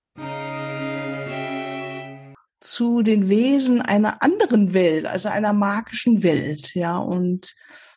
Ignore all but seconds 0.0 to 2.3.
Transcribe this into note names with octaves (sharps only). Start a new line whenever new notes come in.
C#3 D#4 D#5 F5 A#5
F#4 E5 G5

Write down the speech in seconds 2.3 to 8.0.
zu den Wesen einer anderen Welt, also einer magischen Welt, ja, und